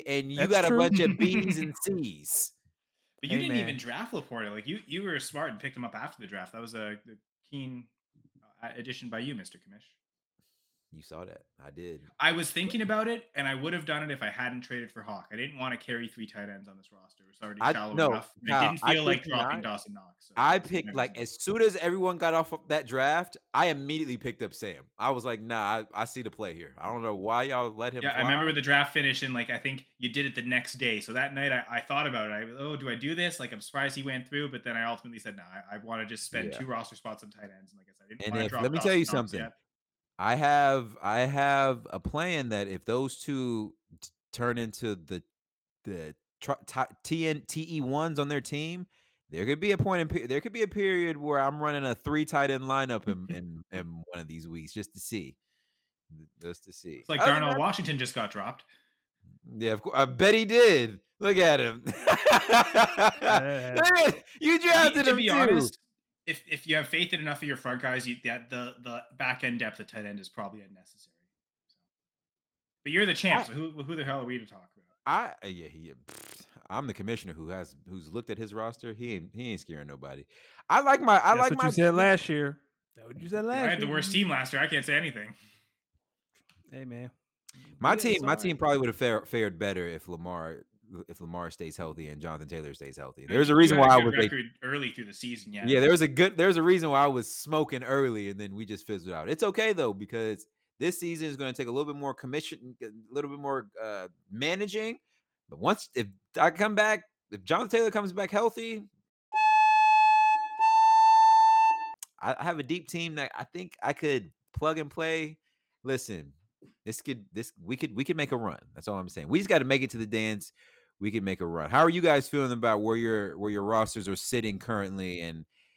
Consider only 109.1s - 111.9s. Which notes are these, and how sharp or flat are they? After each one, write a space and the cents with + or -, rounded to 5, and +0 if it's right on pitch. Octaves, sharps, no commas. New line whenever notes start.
A5 -35
A5 +15